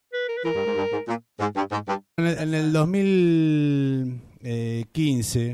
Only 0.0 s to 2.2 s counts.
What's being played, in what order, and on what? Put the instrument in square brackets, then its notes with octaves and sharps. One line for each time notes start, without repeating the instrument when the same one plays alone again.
[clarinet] B4
A#4
B4
[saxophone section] E3 [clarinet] A#4
[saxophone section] G2
G#2
G2
G#2
A#2
G#2
G2
G#2
G2